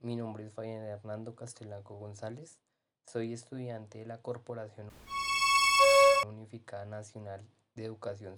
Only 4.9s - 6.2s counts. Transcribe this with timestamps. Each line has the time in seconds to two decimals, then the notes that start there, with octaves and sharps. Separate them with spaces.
5.06 C#6 E7
5.80 C#5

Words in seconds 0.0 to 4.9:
mi nombre es Fabián Hernando Castelanco González. Soy estudiante de la Corporación